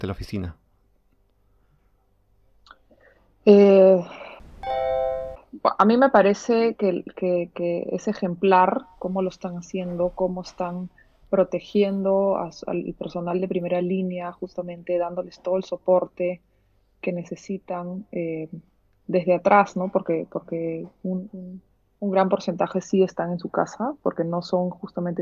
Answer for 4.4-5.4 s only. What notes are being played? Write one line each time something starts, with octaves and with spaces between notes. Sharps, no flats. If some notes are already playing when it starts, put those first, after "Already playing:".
C5 E5 G5